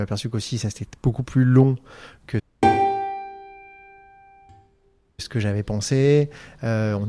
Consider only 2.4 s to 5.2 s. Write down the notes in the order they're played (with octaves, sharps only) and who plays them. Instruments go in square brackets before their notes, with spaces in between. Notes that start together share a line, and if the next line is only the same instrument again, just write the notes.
[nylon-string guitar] G4 [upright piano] G5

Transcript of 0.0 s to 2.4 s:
aperçu qu'aussi ça c'était beaucoup plus long que